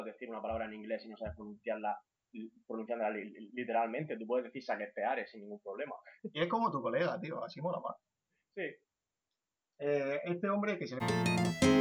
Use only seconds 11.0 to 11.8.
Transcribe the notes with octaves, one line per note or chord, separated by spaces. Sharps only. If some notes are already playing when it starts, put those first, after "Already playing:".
Already playing: A#2 F3 A3
A4
D#5
F5
E5
D#3 G#3 C4